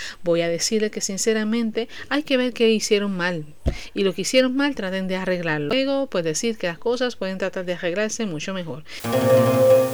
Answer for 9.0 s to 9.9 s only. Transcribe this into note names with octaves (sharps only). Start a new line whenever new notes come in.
A#2
C3
A#2
C3
A#2
C3
A#2
C3